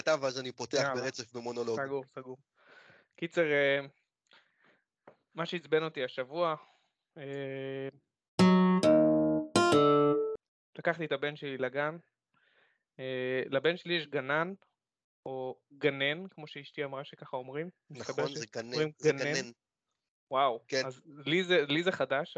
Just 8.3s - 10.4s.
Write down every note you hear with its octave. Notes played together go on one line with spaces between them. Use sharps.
F#3
D#2
F4
D3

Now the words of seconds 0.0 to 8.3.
אתה ואז אני פותח יאללה. ברצף במונולוג. סגור, סגור. קיצר, אה, מה שעצבן אותי השבוע, אה,